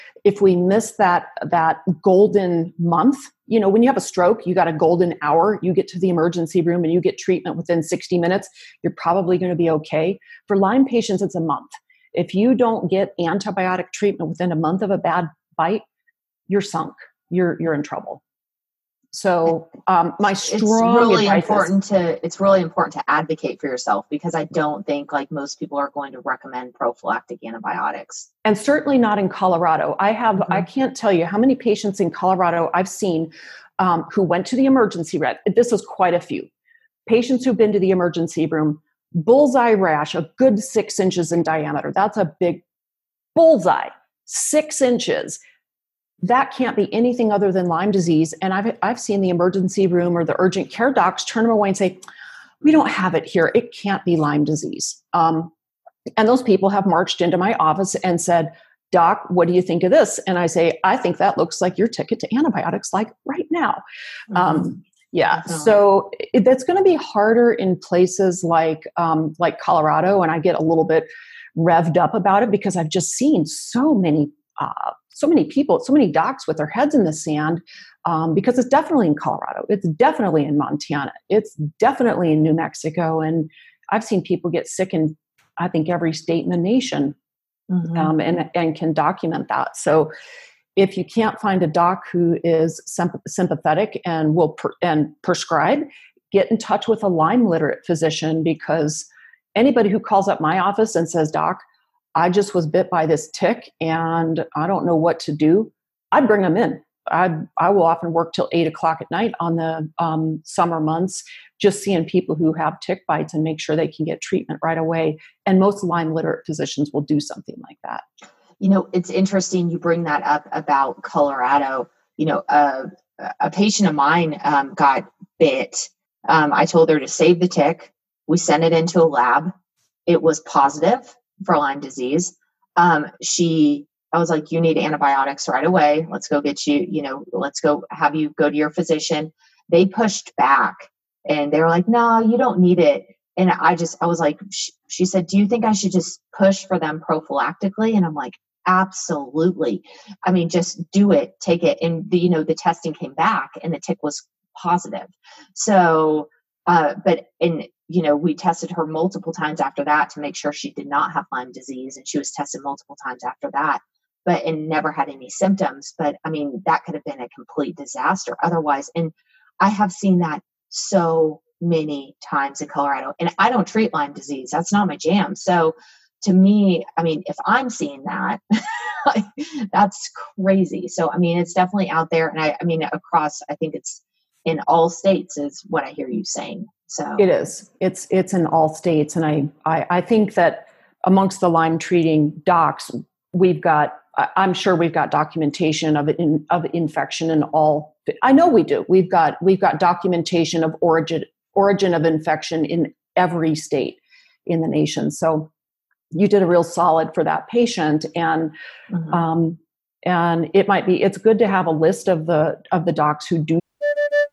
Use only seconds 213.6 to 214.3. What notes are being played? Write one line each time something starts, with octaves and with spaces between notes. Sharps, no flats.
D5
D5
D5